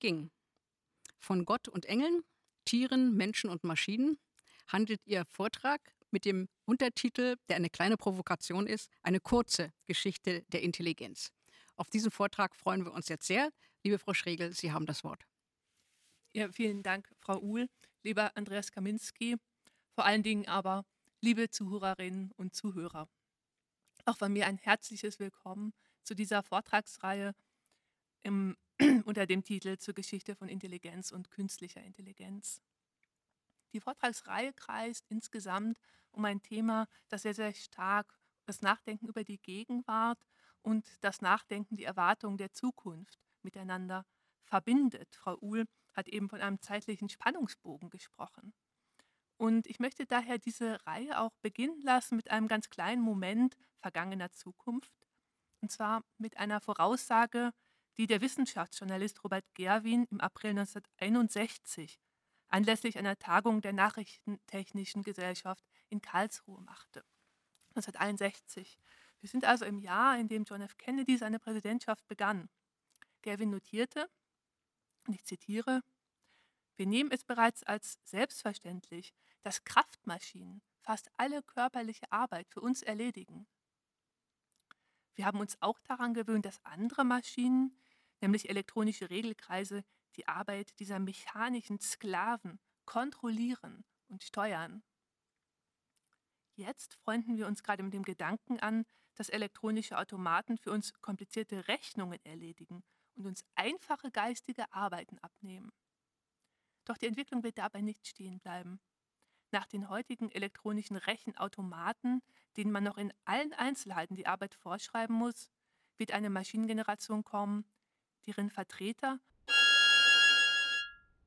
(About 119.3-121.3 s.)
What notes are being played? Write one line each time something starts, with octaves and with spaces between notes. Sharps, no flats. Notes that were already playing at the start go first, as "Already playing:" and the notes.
F6 G#6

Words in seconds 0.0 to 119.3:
ging. Von Gott und Engeln, Tieren, Menschen und Maschinen handelt Ihr Vortrag mit dem Untertitel, der eine kleine Provokation ist, eine kurze Geschichte der Intelligenz. Auf diesen Vortrag freuen wir uns jetzt sehr. Liebe Frau Schregel, Sie haben das Wort. Ja, vielen Dank, Frau Uhl, lieber Andreas Kaminski, vor allen Dingen aber liebe Zuhörerinnen und Zuhörer. Auch von mir ein herzliches Willkommen zu dieser Vortragsreihe im, unter dem Titel zur Geschichte von Intelligenz und künstlicher Intelligenz. Die Vortragsreihe kreist insgesamt um ein Thema, das sehr, sehr stark das Nachdenken über die Gegenwart und das Nachdenken, die Erwartungen der Zukunft miteinander verbindet. Frau Uhl hat eben von einem zeitlichen Spannungsbogen gesprochen. Und ich möchte daher diese Reihe auch beginnen lassen mit einem ganz kleinen Moment vergangener Zukunft. Und zwar mit einer Voraussage, die der Wissenschaftsjournalist Robert Gerwin im April 1961 anlässlich einer Tagung der Nachrichtentechnischen Gesellschaft in Karlsruhe machte. 1961. Wir sind also im Jahr, in dem John F. Kennedy seine Präsidentschaft begann. Gerwin notierte, und ich zitiere, wir nehmen es bereits als selbstverständlich, dass Kraftmaschinen fast alle körperliche Arbeit für uns erledigen. Wir haben uns auch daran gewöhnt, dass andere Maschinen, nämlich elektronische Regelkreise, die Arbeit dieser mechanischen Sklaven kontrollieren und steuern. Jetzt freunden wir uns gerade mit dem Gedanken an, dass elektronische Automaten für uns komplizierte Rechnungen erledigen und uns einfache geistige Arbeiten abnehmen. Doch die Entwicklung wird dabei nicht stehen bleiben. Nach den heutigen elektronischen Rechenautomaten, denen man noch in allen Einzelheiten die Arbeit vorschreiben muss, wird eine Maschinengeneration kommen, deren Vertreter